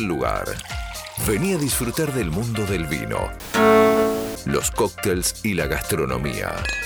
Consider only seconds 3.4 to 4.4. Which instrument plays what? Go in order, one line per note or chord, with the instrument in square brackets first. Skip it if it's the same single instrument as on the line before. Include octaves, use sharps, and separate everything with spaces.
[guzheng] A2 F#3 C#4 [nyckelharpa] A3